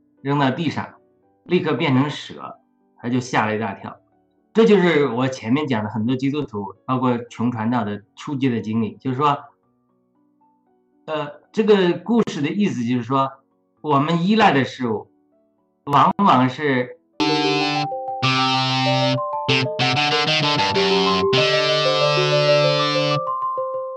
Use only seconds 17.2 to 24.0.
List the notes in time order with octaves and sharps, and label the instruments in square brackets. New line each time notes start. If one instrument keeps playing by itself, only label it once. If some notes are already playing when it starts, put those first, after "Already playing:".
Already playing: [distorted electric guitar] D3 [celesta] D#4 G4
[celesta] A#4
G4
G5
G5
C5
G5
[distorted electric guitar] C3 [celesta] D6
[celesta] G5
G5
G5
D5
D5
C6
A5
[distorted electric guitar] C3 [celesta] A4
[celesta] D#5
[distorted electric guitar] C3 [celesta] F#5
[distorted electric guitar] D3 [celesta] F#5
[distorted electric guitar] D3 [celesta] A#4
[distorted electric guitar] D#3 [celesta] D#5
[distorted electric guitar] D3 [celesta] A5
[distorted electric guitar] G2 [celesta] A5
[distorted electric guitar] F#2 [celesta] G4
[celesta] G4
C6
G4
[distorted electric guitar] C3
[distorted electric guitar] D3 [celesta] D#5
[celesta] D#5
D#5
C5
D5
F#4
D5
D5
C5
D6
C5
D6
C6
C6
C5
C5